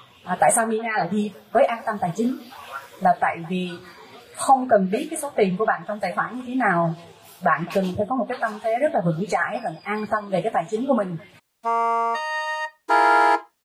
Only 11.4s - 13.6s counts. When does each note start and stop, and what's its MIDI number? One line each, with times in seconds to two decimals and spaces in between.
11.65 12.14 58
12.14 12.65 75
12.14 12.65 82
12.89 13.35 64
12.89 13.35 65
12.89 13.35 68
12.89 13.35 70